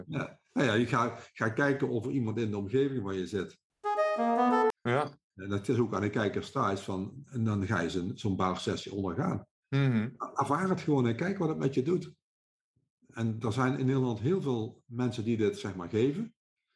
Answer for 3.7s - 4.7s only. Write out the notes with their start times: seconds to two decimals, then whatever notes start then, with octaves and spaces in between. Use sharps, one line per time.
3.85 G#4
3.98 D#5
4.18 A#3
4.37 B3
4.51 A4